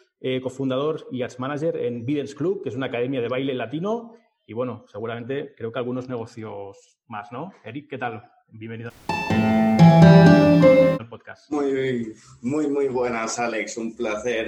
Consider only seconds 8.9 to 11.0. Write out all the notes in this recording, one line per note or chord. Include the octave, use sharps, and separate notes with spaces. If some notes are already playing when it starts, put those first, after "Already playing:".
A5
A2
E3
G3
D4
C4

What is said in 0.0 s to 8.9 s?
eh, cofundador y Ads Manager en Bidens Club, que es una academia de baile latino. Y bueno, seguramente creo que algunos negocios más, ¿no? Eric, ¿qué tal? Bienvenido